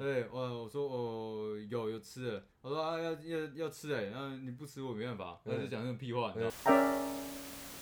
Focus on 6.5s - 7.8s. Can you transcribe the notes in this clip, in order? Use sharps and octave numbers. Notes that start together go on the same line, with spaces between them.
C#4 A#4 D5 E5 G5 A#5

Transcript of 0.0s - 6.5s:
对，我我说哦有有吃了，我说啊要要要吃哎，那你不吃我没办法，他就讲那种屁话，你知道？